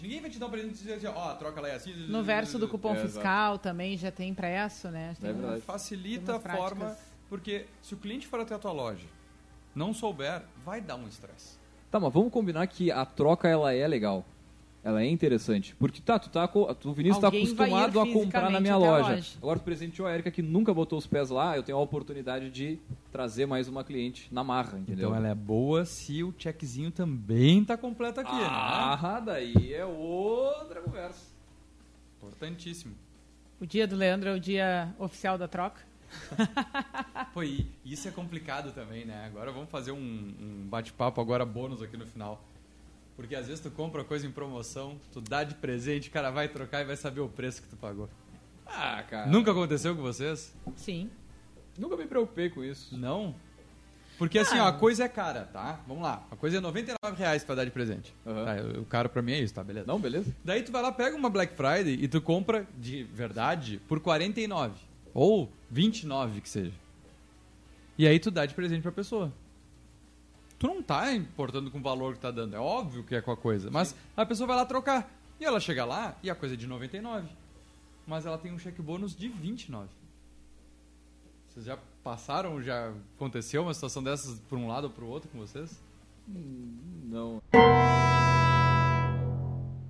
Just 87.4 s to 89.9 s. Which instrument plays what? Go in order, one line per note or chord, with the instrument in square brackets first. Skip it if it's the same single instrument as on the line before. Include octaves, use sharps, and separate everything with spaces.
[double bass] F1 [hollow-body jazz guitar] B3 [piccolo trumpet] E4 [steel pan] A#4 C6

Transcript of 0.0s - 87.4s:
Ninguém vai te dar um presente e dizer assim, ó, a troca lá é assim. No verso do cupom É, exato. fiscal também já tem impresso, né? Tem É verdade. Facilita Tem a forma, porque se o cliente for até a tua loja não souber, vai dar um estresse. Tá, mas vamos combinar que a troca ela é legal. Ela é interessante. Porque tá, tu tá. Tu, Vinícius tá ir acostumado a comprar na minha loja. loja. Agora tu presenteou a Erika que nunca botou os pés lá, eu tenho a oportunidade de trazer mais uma cliente na marra, entendeu? Então ela é boa se o checkzinho também tá completo aqui, né? Ah, daí é outra conversa. Importantíssimo. O dia do Leandro é o dia oficial da troca. Pô, e isso é complicado também, né? Agora vamos fazer um, um bate-papo agora bônus aqui no final. Porque às vezes tu compra coisa em promoção, tu dá de presente, o cara vai trocar e vai saber o preço que tu pagou. Ah, cara. Nunca aconteceu com vocês? Sim. Nunca me preocupei com isso. Não? Porque assim, ó, a coisa é cara, tá? Vamos lá. A coisa é 99 reais pra dar de presente. Aham. Tá, o caro pra mim é isso, tá? Beleza. Não, beleza? Daí tu vai lá, pega uma Black Friday e tu compra de verdade por 49 ou 29 que seja. E aí tu dá de presente pra pessoa. Tu não tá importando com o valor que tá dando, é óbvio que é com a coisa, mas a pessoa vai lá trocar. E ela chega lá e a coisa é de 99. Mas ela tem um cheque bônus de 29. Vocês já passaram, já aconteceu uma situação dessas por um lado ou pro outro com vocês? Não,